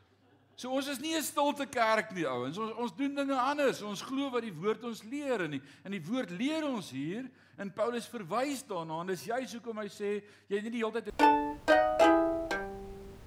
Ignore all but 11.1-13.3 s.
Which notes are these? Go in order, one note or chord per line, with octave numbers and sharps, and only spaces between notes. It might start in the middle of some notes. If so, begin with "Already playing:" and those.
D4 A4 A5
D#4 D#5 F#5
E4 G4 G#4 E5
G3